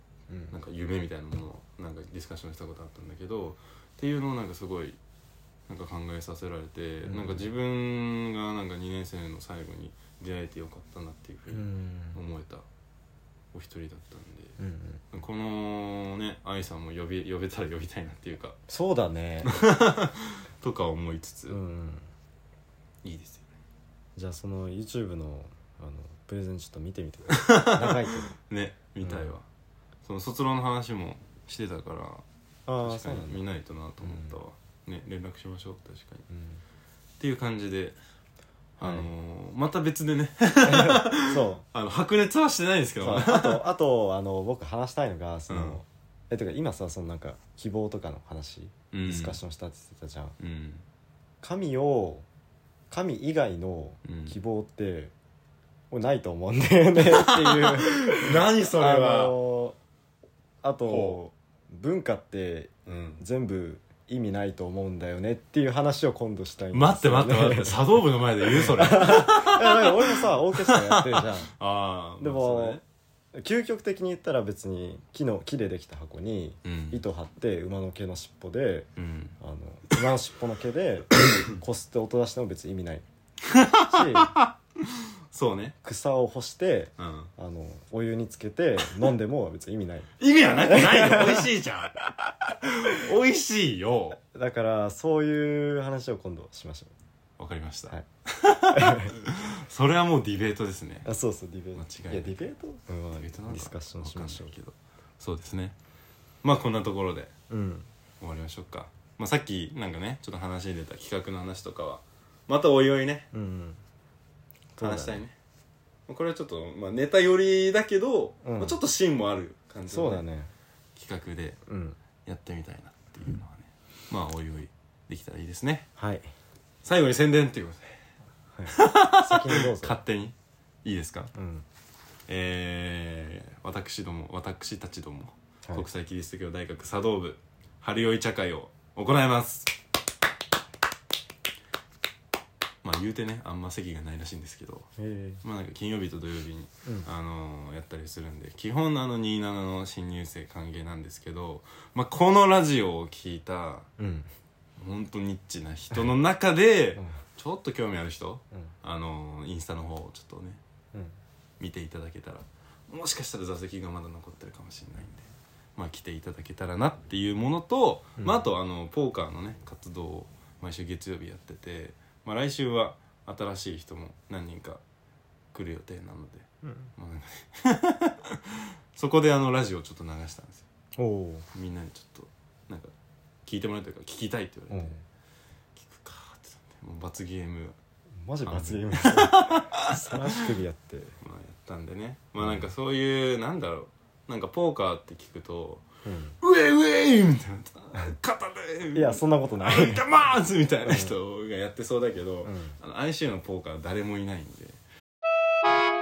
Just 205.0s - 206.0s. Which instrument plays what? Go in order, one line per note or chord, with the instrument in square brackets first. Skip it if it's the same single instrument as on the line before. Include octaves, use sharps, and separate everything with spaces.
[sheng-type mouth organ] E5
F4 G#4 G#5 B5 C#6 D#6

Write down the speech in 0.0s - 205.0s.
うん。なんか夢みたいなものをなんかディスカッションしたことあったんだけどっていうのをなんかすごいなんか考えさせられて、うん。なんか自分がなんか2年生の最後に 出会えてよかったなっていうふううにん。思えたお一人だったんで。うんこのね愛さんも呼び呼べたら呼びたいなっていうかそうだね。とか思いつつ、うん。いいですよ じゃあその YouTube の あのプレゼンちょっと見てみてください。長いけど。ねね見たいわ、うん。その卒論の話もしてたからああ確かそうなんだ。に見ないとなと思ったわ、ね連絡しましょう確かに。っうん。ていう感じであのはい。ーまた別でね。そう。あの白熱はしてないんですけそう。どあとあとあの僕話したいのがその、うん。えてか今さそのなんか希望とかの話、うん。ディスカッションしたって言ってたじゃん。うん。神を神以外のうん。希望って、俺ないと思うんだよねっていう。何そあのあとほ文化ってうん。全部意味ないと思うんだよねっていう話を今度したいんですよ、ね、待って待って待って 茶道部の前で言うそれ。あいやだから俺もさオーケストラやってるじゃん。あーでも究極的に言ったら別に木の木でできた箱にうん。糸張って馬の毛の尻尾でうん。あの馬の尻尾の毛でこすって音出しても別に意味ない。しそうね。草を干してうん。あのお湯につけて飲んでも別に意味ない。意味はなくないよ。美味しいじゃん。美味しいよ。だからそういう話を今度しましょわかりました、はい。それはもうディベートですね。うあそうそうディベート。間違いない。やディベート、ディベートなのかディスカッションしましょう。けど。そうですね。まあこんなところでうん。終わりましょうか、まあ、さっきなんかねちょっと話に出た企画の話とかはまたおいおいね。うん話したいね。これはちょっと、まあ、ネタ寄りだけど、うん。まあ、ちょっと芯もある感じの、そうだね。企画でうん。やってみたいなっていうのはね、まあおいおいできたらいいですね。はい、最後に宣伝っていうことで。はい、先にどうぞ。勝手に？いいですか？うん。えー、私ども私たちども、はい。国際キリスト教大学茶道部春酔い茶会を行います。まあ言うてねあんま席がないらしいんですけど。えまあなんか金曜日と土曜日に、うん。あのーやったりするんで基本あの27の新入生歓迎なんですけど、まあ、このラジオを聞いたえうん本当ニッチな人の中で、うん。ちょっと興味ある人うん。あのーインスタの方をちょっとねうん。見ていただけたらもしかしたら座席がまだ残ってるかもしれないんでまあ来ていただけたらなっていうものと、うん。まあ、あとあのポーカーのね活動を毎週月曜日やってて、まあ、来週は新しい人も何人か来る予定なので、うん。まあなんかねそこであのラジオをちょっと流したんですよ。おおみんなにちょっとなんか聞いてもらいたいから聞きたいって言われて、聞くかって言ってもう罰ゲーム。マジ罰ゲーム。さらし首やって。まあ、やったんでね。まあなんかそういうなんだろう。なんかポーカーって聞くとうん「ウェイウェイ!」みたいな「肩で!」いやそんなことない「痛まーす!」みたいな人がやってそうだけど、うん。あの ICU のポーカーは誰もいないんで